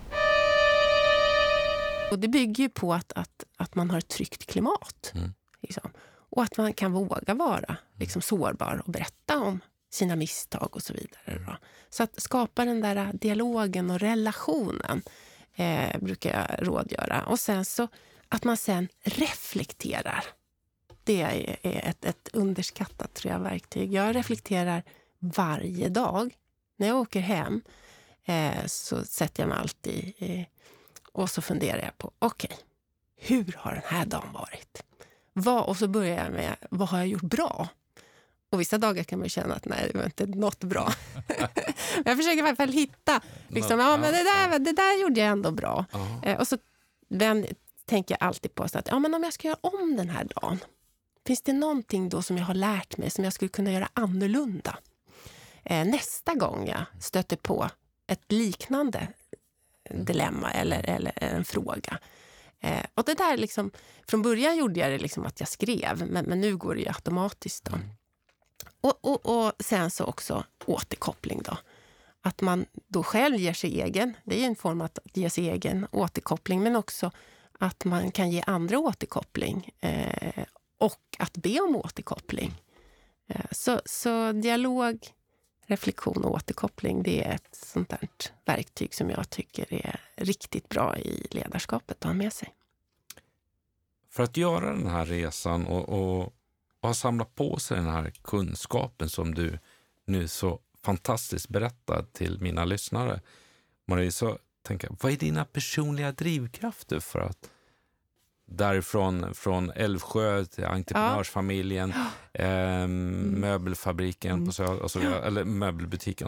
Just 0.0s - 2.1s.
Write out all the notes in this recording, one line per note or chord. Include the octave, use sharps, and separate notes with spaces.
D5 D#5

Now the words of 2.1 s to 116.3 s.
Och det bygger ju på att, att, att man har ett tryggt klimat. Mm. Liksom. Och att man kan våga vara liksom, sårbar och berätta om sina misstag och så vidare. Då. Så att skapa den där dialogen och relationen eh, brukar jag rådgöra. Och sen så att man sen reflekterar det är ett, ett underskattat tror jag, verktyg. Jag reflekterar varje dag. När jag åker hem eh, så sätter jag mig alltid eh, och så funderar jag på, okej, okay, hur har den här dagen varit? Vad, och så börjar jag med, vad har jag gjort bra? Och vissa dagar kan man känna att nej, det var inte något bra. men jag försöker i alla fall hitta, liksom, ja, men det, där, det där gjorde jag ändå bra. Eh, och så den, tänker jag alltid på så att ja, men om jag ska göra om den här dagen, Finns det någonting då som jag har lärt mig som jag skulle kunna göra annorlunda? Eh, nästa gång jag stöter på ett liknande dilemma eller, eller en fråga. Eh, och det där liksom, från början gjorde jag det liksom att jag skrev, men, men nu går det ju automatiskt. Då. Och, och, och sen så också återkoppling då. Att man då själv ger sig egen, det är en form att ge sig egen återkoppling, men också att man kan ge andra återkoppling. Eh, och att be om återkoppling. Eh, så, så dialog, reflektion och återkoppling, det är ett sånt där verktyg som jag tycker är riktigt bra i ledarskapet att ha med sig. För att göra den här resan och, och, och ha samlat på sig den här kunskapen som du nu så fantastiskt berättar till mina lyssnare, Marie, så tänker jag, vad är dina personliga drivkrafter för att därifrån från Älvsjö till entreprenörsfamiljen, ja. eh, mm. möbelfabriken, mm. så, alltså, ja. eller möbelbutiken